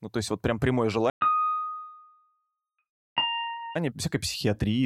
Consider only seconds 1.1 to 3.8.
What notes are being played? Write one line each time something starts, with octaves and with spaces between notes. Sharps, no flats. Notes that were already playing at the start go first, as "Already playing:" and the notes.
D#6
A#5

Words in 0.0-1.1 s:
Ну, то есть вот прям прямое желание,